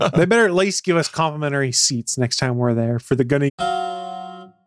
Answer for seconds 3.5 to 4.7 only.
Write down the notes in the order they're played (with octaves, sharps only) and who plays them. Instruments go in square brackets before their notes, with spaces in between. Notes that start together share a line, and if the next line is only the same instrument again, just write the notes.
[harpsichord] F#3 F4